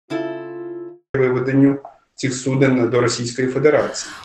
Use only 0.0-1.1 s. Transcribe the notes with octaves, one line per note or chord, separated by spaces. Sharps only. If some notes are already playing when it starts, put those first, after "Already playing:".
C#3 E4 F4 A4